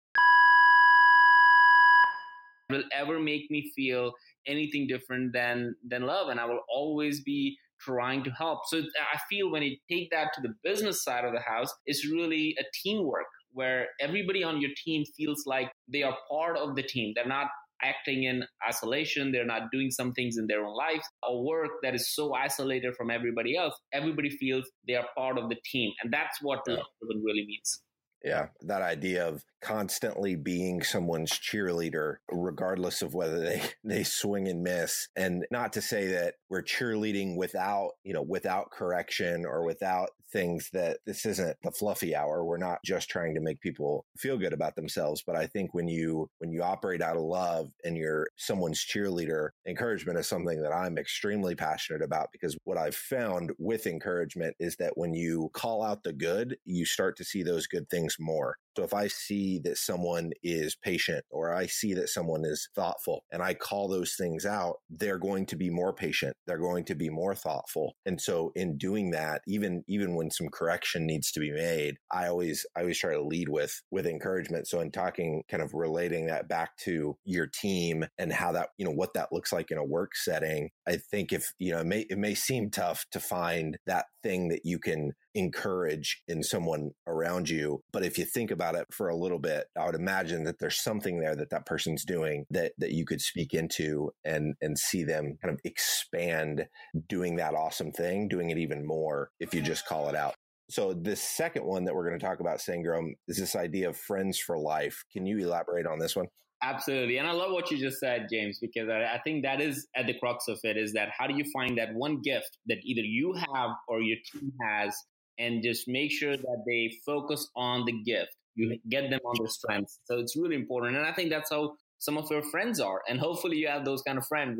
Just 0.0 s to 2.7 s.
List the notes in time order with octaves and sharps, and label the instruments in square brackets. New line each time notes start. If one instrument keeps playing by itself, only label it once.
[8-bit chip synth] B5 G#6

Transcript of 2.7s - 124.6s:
will ever make me feel anything different than, than love. And I will always be trying to help. So I feel when you take that to the business side of the house, it's really a teamwork where everybody on your team feels like they are part of the team. They're not acting in isolation. They're not doing some things in their own lives. A work that is so isolated from everybody else, everybody feels they are part of the team. And that's what yeah. love driven really means. Yeah, that idea of constantly being someone's cheerleader, regardless of whether they, they swing and miss. And not to say that we're cheerleading without, you know, without correction or without things that this isn't the fluffy hour. We're not just trying to make people feel good about themselves. But I think when you, when you operate out of love and you're someone's cheerleader, encouragement is something that I'm extremely passionate about because what I've found with encouragement is that when you call out the good, you start to see those good things more. So if I see that someone is patient or I see that someone is thoughtful and I call those things out, they're going to be more patient. They're going to be more thoughtful. And so in doing that, even, even when some correction needs to be made, I always, I always try to lead with, with encouragement. So in talking, kind of relating that back to your team and how that, you know, what that looks like in a work setting, I think if, you know, it may, it may seem tough to find that thing that you can encourage in someone around you. But if you think about it for a little bit, I would imagine that there's something there that that person's doing that, that you could speak into and, and see them kind of expand doing that awesome thing, doing it even more if you just call it out. So this second one that we're going to talk about, Sangram, is this idea of friends for life. Can you elaborate on this one? Absolutely. And I love what you just said, James, because I, think that is at the crux of it is that how do you find that one gift that either you have or your team has and just make sure that they focus on the gift. You get them on their strengths. So it's really important. And I think that's how some of your friends are. And hopefully you have those kind of friends.